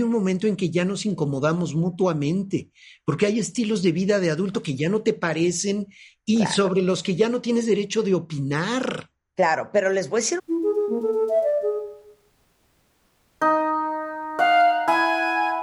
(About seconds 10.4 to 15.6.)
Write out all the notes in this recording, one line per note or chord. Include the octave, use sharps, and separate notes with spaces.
E4
G#4
G#4
A#3
A4
A4
E5
D5
G#4
D#4
F5 F#5
E4 G#5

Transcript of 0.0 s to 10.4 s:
un momento en que ya nos incomodamos mutuamente, porque hay estilos de vida de adulto que ya no te parecen y sobre los que ya no tienes derecho de opinar. Claro, pero les voy a decir